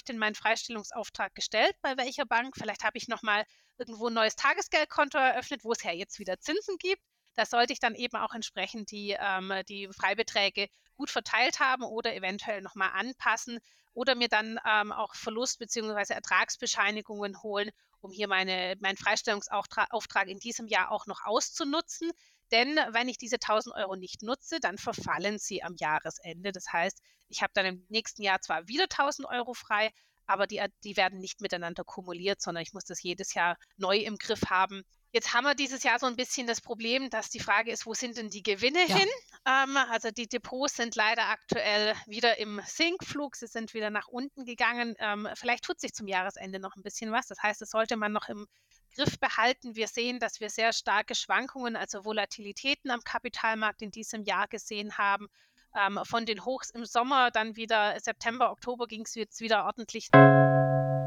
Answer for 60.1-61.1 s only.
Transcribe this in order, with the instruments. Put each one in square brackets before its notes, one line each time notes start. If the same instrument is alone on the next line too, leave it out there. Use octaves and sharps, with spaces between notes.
[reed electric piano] C#3 C5 E5 F#5 G#6